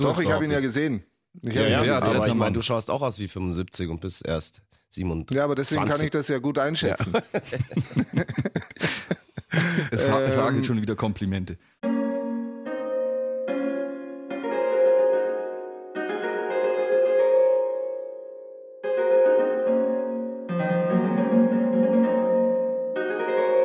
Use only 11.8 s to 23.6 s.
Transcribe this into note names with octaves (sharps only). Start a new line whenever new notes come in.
A#3 C#4
C4 D#4
C#4 F4
C#4 F4
A#4
G#4 C5
F#4 A#4
F4 G#4
F4 G#4
D#4 F#4
D#4 F#4
F4 G#4
F#4 A#4
G#4 C5
G#4 C5
F4 G#4
F4 G#4
G#4 C5
A#4 C#5
G#4 C5
F#4 A#4
F4 G#4
D#4 F#4
C4 D#4
A#3 C#4
F3
D#3
F3
F#3 A#3
G#3 C4
A#3 C#4
A#3 C#4
G#3 C4
F#3 A#3
A#3 C#4
A#3 C#4
C4 D#4
D#4 F#4
G#4
A#4
C5
A#4 C#5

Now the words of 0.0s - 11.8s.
doch, ich habe ihn ja gesehen. Ich ja, ja, gesehen. aber ich meine, du schaust auch aus wie 75 und bist erst 27. Ja, aber deswegen kann ich das ja gut einschätzen. Ja. es, es sagen ähm, schon wieder Komplimente.